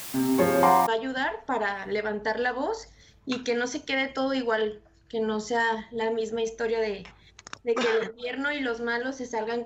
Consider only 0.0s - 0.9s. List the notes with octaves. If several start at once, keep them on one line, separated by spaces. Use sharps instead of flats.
C3
F3 G#4 C#5
F5 F#5 A#5 C6 D6